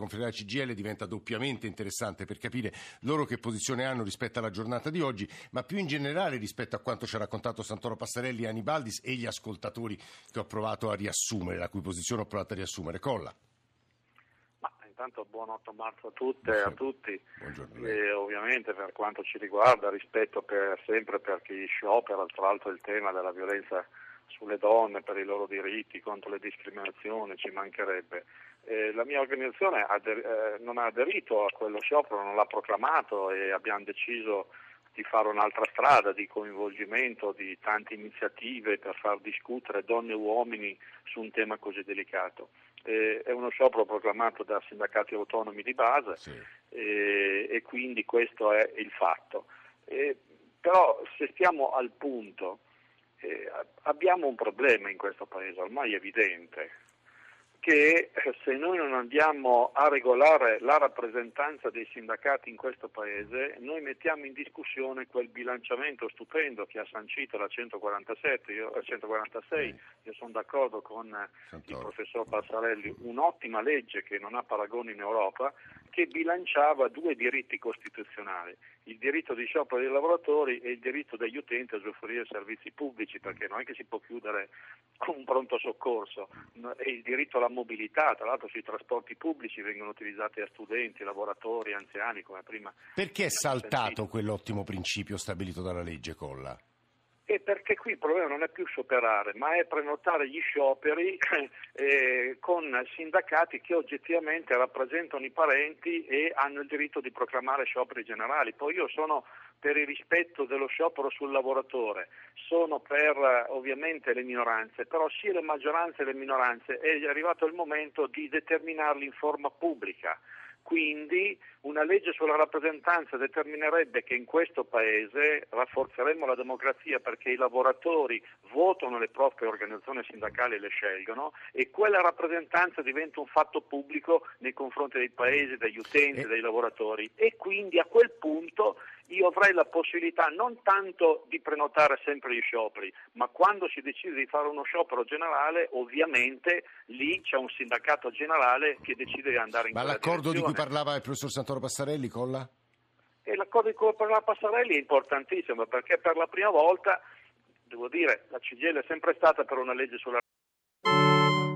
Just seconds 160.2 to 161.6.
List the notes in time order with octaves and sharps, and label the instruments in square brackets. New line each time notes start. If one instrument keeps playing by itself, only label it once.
[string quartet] D3 F#3 [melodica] A4 [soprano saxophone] C6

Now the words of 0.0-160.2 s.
confederale CGL, diventa doppiamente interessante per capire loro che posizione hanno rispetto alla giornata di oggi, ma più in generale rispetto a quanto ci ha raccontato Santoro Passarelli e Annibaldis e gli ascoltatori che ho provato a riassumere, la cui posizione ho provato a riassumere. Colla. Intanto buon 8 marzo a tutte e a tutti. E ovviamente per quanto ci riguarda rispetto per, sempre per chi sciopera, tra l'altro il tema della violenza sulle donne, per i loro diritti, contro le discriminazioni, ci mancherebbe. Eh, la mia organizzazione ader- eh, non ha aderito a quello sciopero, non l'ha proclamato e abbiamo deciso di fare un'altra strada di coinvolgimento di tante iniziative per far discutere donne e uomini su un tema così delicato. Eh, è uno sciopero proclamato da sindacati autonomi di base sì. eh, e quindi questo è il fatto. Eh, però se stiamo al punto, eh, abbiamo un problema in questo Paese, ormai evidente, che eh, se noi non andiamo a regolare la rappresentanza dei sindacati in questo Paese, noi mettiamo in discussione quel bilanciamento stupendo che ha sancito la 147, io, la 146, io sono d'accordo con Santoro. il professor Passarelli, un'ottima legge che non ha paragoni in Europa, che bilanciava due diritti costituzionali, il diritto di sciopero dei lavoratori e il diritto degli utenti a usufruire servizi pubblici, perché non è che si può chiudere con un pronto soccorso, e il diritto alla mobilità, tra l'altro sui trasporti pubblici vengono utilizzati da studenti, lavoratori, anziani, come prima. Perché è saltato sentito. quell'ottimo principio stabilito dalla legge Colla? Perché qui il problema non è più scioperare, ma è prenotare gli scioperi eh, con sindacati che oggettivamente rappresentano i parenti e hanno il diritto di proclamare scioperi generali. Poi io sono per il rispetto dello sciopero sul lavoratore, sono per ovviamente le minoranze, però sia le maggioranze che le minoranze è arrivato il momento di determinarli in forma pubblica. Quindi una legge sulla rappresentanza determinerebbe che in questo Paese rafforzeremo la democrazia perché i lavoratori votano le proprie organizzazioni sindacali e le scelgono e quella rappresentanza diventa un fatto pubblico nei confronti dei paesi, degli utenti, dei lavoratori. E quindi a quel punto io avrei la possibilità non tanto di prenotare sempre gli scioperi, ma quando si decide di fare uno sciopero generale, ovviamente lì c'è un sindacato generale che decide di andare in ma quella l'accordo di cui parlava il professor Santoro Passarelli, Colla? E l'accordo cui parlava Passarelli è importantissimo perché per la prima volta, devo dire, la CGL è sempre stata per una legge sulla